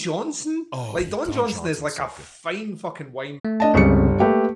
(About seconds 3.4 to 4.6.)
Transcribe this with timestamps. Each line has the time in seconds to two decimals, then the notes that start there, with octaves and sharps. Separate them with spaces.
3.45 A3
3.60 D4 D#5 A5
3.74 G1 C#2 C#3 G3 C4 C#7
4.20 A3 A#3 G4 B4